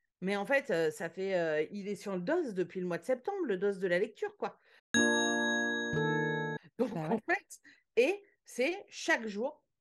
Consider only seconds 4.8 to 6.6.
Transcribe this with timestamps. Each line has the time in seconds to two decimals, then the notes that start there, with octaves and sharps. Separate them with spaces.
4.94 A#3 D4 F4 G#6
5.93 D#3 A4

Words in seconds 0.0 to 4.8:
Mais en fait, ça fait, il est sur le DOS depuis le mois de septembre, le DOS de la lecture, quoi.